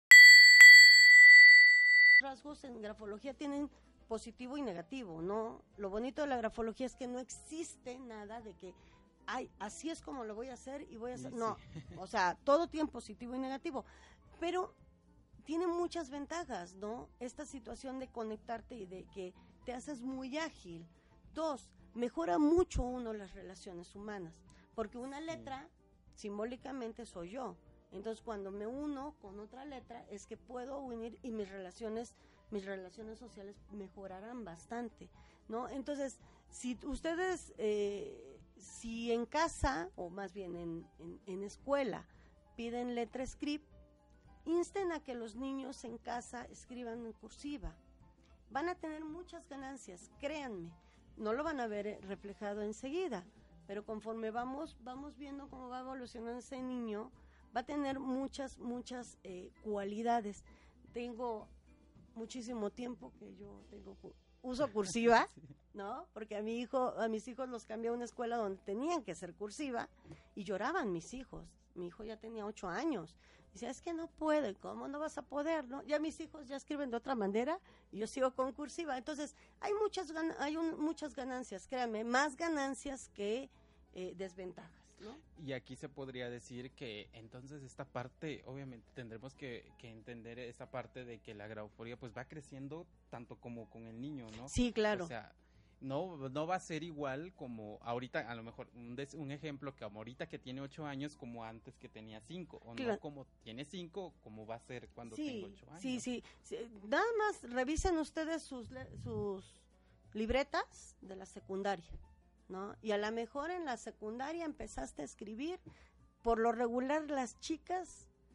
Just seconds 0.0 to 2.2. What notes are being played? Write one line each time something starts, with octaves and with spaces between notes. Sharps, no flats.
B6
B6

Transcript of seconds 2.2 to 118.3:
rasgos en grafología tienen positivo y negativo, ¿no? Lo bonito de la grafología es que no existe nada de que, ay, así es como lo voy a hacer y voy a hacer. No, o sea, todo tiene positivo y negativo. Pero tiene muchas ventajas, ¿no? Esta situación de conectarte y de que te haces muy ágil. Dos, mejora mucho uno las relaciones humanas, porque una letra simbólicamente soy yo entonces, cuando me uno con otra letra, es que puedo unir y mis relaciones, mis relaciones sociales mejorarán bastante, ¿no? Entonces, si ustedes, eh, si en casa, o más bien en, en, escuela, piden letra script, insten a que los niños en casa escriban en cursiva. Van a tener muchas ganancias, créanme. No lo van a ver eh, reflejado enseguida, pero conforme vamos, vamos viendo cómo va evolucionando ese niño, va a tener muchas, muchas eh, cualidades. Tengo muchísimo tiempo que yo tengo uso cursiva, ¿no? Porque a mi hijo, a mis hijos los cambié a una escuela donde tenían que ser cursiva y lloraban mis hijos. Mi hijo ya tenía ocho años. Dice, es que no puede, ¿cómo no vas a poder? ¿no? Ya mis hijos ya escriben de otra manera y yo sigo con cursiva. Entonces, hay muchas, hay muchas ganancias, créanme, más ganancias que eh, desventajas. Y aquí se podría decir que entonces esta parte, obviamente tendremos que, entender esa parte de que la graforía pues va creciendo tanto como con el niño, ¿no? Sí, claro. O sea, no, no va a ser igual como ahorita, a lo mejor, un, un ejemplo que ahorita que tiene ocho años como antes que tenía cinco, o no como tiene cinco, como va a ser cuando tenga ocho años. Sí, sí, sí, nada más revisen ustedes sus, sus libretas de la secundaria ¿no? Y a lo mejor en la secundaria empezaste a escribir, por lo regular las chicas